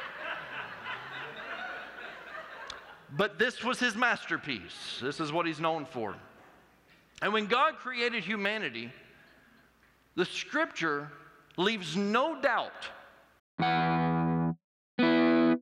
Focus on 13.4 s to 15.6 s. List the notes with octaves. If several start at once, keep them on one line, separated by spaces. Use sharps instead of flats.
E2 F#5
B3 E4